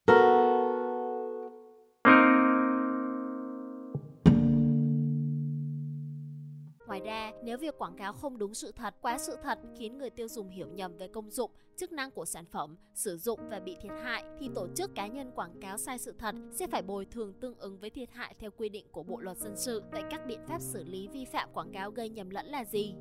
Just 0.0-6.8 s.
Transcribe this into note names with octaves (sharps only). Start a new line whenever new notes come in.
B3 F#4 A4 A#4
A#3 C4 D#4 A#4
D3 A#3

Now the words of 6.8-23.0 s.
Ngoài ra, nếu việc quảng cáo không đúng sự thật, quá sự thật khiến người tiêu dùng hiểu nhầm về công dụng, chức năng của sản phẩm, sử dụng và bị thiệt hại thì tổ chức cá nhân quảng cáo sai sự thật sẽ phải bồi thường tương ứng với thiệt hại theo quy định của Bộ luật dân sự. Vậy các biện pháp xử lý vi phạm quảng cáo gây nhầm lẫn là gì?